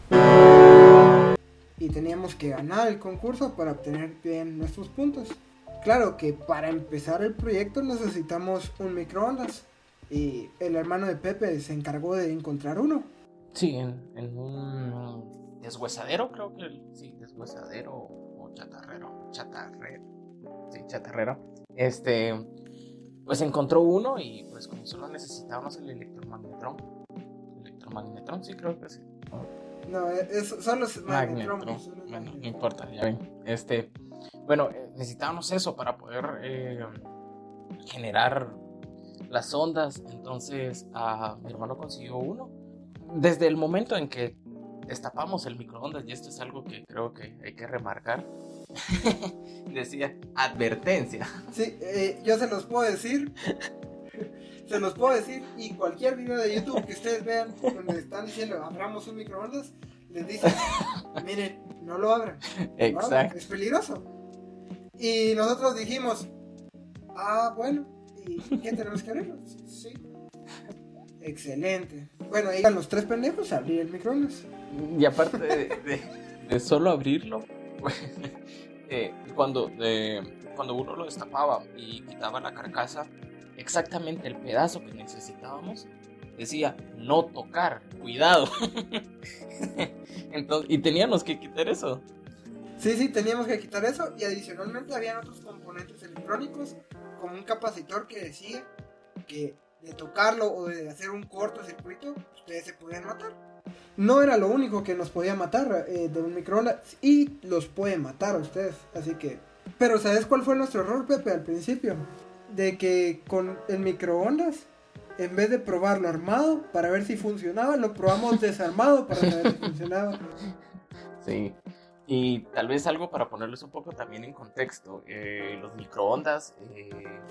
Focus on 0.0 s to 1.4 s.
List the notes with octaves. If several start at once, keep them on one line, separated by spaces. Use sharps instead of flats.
B2 D3 F#3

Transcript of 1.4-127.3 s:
Y teníamos que ganar el concurso para obtener bien nuestros puntos. Claro que para empezar el proyecto necesitamos un microondas. Y el hermano de Pepe se encargó de encontrar uno. Sí, en, un deshuesadero creo que sí, deshuesadero o chatarrero. Chatarrero. Sí, chatarrero. Este pues encontró uno y pues como solo necesitábamos el electromagnetrón. Electromagnetrón, sí creo que sí. No, es, son los magnetrones. Bueno, no importa, ya ven. Este, bueno, necesitábamos eso para poder eh, generar las ondas. Entonces, uh, mi hermano consiguió uno. Desde el momento en que destapamos el microondas, y esto es algo que creo que hay que remarcar, decía advertencia. Sí, eh, yo se los puedo decir. se los puedo decir. Y cualquier video de YouTube que ustedes vean donde están diciendo abramos un microondas, les dicen, miren, no lo abran. Exacto. Es peligroso. Y nosotros dijimos, ah, bueno, ¿y qué tenemos que abrirlo? Sí. Excelente. Bueno, ahí los tres pendejos a abrir el microondas. Y aparte de, de, de solo abrirlo, eh, cuando, eh, cuando uno lo destapaba y quitaba la carcasa, exactamente el pedazo que necesitábamos decía no tocar, cuidado. Entonces, y teníamos que quitar eso. Sí, sí, teníamos que quitar eso y adicionalmente habían otros componentes electrónicos como un capacitor que decía que de tocarlo o de hacer un cortocircuito, ustedes se podían matar. No era lo único que nos podía matar eh, de un microondas y los puede matar a ustedes, así que... Pero ¿sabes cuál fue nuestro error, Pepe, al principio? De que con el microondas, en vez de probarlo armado para ver si funcionaba, lo probamos desarmado para ver si funcionaba. Sí, y tal vez algo para ponerles un poco también en contexto, eh, los microondas, eh,